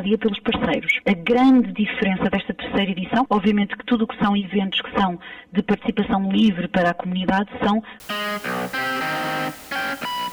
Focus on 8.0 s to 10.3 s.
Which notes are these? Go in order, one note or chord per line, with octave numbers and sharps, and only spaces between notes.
G#3
B1
C4 G4
D#3 C4
C#4 G5
B1 B5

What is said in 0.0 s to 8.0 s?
dia pelos parceiros. A grande diferença desta terceira edição, obviamente que tudo o que são eventos que são de participação livre para a comunidade são